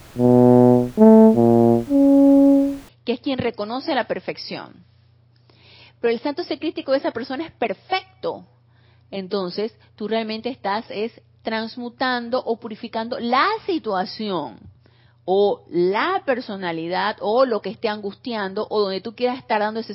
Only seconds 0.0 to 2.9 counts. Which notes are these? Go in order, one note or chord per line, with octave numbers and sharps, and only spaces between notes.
B2
A3
A#2
C#4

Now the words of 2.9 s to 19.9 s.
que es quien reconoce la perfección pero el santo ser crítico de esa persona es perfecto. Entonces, tú realmente estás es transmutando o purificando la situación o la personalidad o lo que esté angustiando o donde tú quieras estar dando ese